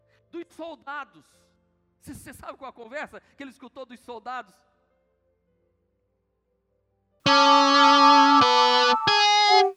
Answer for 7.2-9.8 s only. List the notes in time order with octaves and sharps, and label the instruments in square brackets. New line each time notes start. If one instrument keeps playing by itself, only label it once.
[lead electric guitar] C#4 [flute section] A5 D6 E6
[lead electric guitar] B3 B4
G#4
[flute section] G4 F#5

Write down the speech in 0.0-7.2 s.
dos soldados. Você, você sabe qual é a conversa que ele escutou dos soldados?